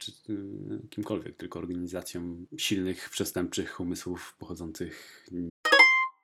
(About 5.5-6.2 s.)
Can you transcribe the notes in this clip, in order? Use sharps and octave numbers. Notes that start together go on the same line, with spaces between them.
D#5
C#5
C6